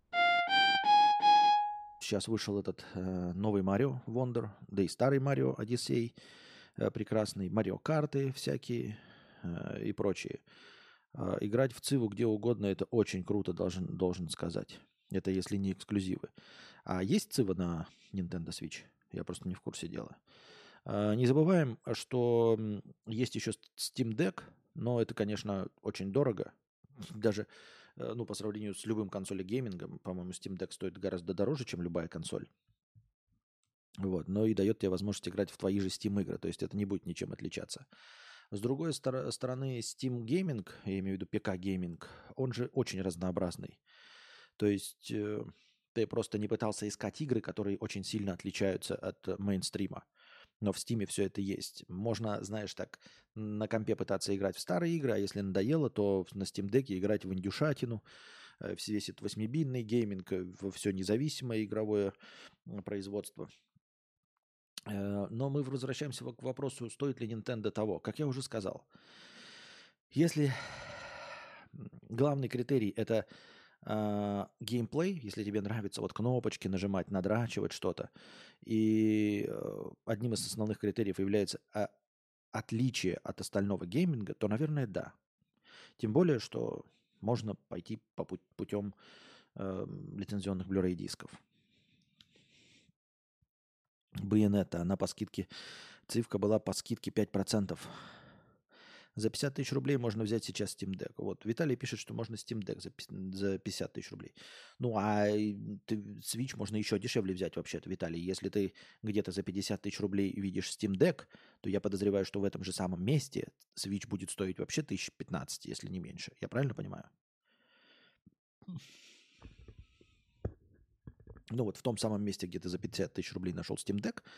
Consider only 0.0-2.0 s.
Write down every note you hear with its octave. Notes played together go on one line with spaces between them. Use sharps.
F5
G5
G#5
G#5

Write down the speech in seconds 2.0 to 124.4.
Сейчас вышел этот э, новый Марио Wonder, да и старый Марио Одиссей э, прекрасный, Марио карты всякие э, и прочие. Э, играть в Циву где угодно, это очень круто, должен, должен сказать. Это если не эксклюзивы. А есть цива на Nintendo Switch? Я просто не в курсе дела. А, не забываем, что есть еще Steam Deck, но это, конечно, очень дорого. Даже э, ну, по сравнению с любым консолью геймингом, по-моему, Steam Deck стоит гораздо дороже, чем любая консоль. Вот, но и дает тебе возможность играть в твои же Steam игры, то есть это не будет ничем отличаться. С другой стор- стороны, Steam Gaming, я имею в виду ПК Gaming, он же очень разнообразный. То есть э, ты просто не пытался искать игры, которые очень сильно отличаются от мейнстрима. Но в Стиме все это есть. Можно, знаешь, так, на компе пытаться играть в старые игры, а если надоело, то на Steam Deck играть в индюшатину, э, весь восьмибинный гейминг, э, во все независимое игровое производство. Но мы возвращаемся к вопросу, стоит ли Nintendo того. Как я уже сказал, если главный критерий– это а, геймплей, если тебе нравится вот кнопочки нажимать, надрачивать что-то, и э, одним из основных критериев является а, отличие от остального гейминга, то, наверное, да. Тем более, что можно пойти по путем э, лицензионных Blu-ray дисков. Байонета, она по скидке, цифка была по скидке 5%. За 50 тысяч рублей можно взять сейчас Steam Deck. Вот Виталий пишет, что можно Steam Deck за, за 50 тысяч рублей. Ну, а ты, Switch можно еще дешевле взять вообще-то, Виталий. Если ты где-то за 50 тысяч рублей видишь Steam Deck, то я подозреваю, что в этом же самом месте Switch будет стоить вообще 1015, если не меньше. Я правильно понимаю? Ну вот в том самом месте, где ты за 50 тысяч рублей нашел Steam Deck,